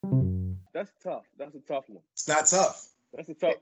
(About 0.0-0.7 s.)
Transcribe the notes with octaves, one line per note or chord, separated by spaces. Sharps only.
G3
C3
F#2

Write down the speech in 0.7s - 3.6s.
That's tough. That's a tough one. It's not tough. That's a tough.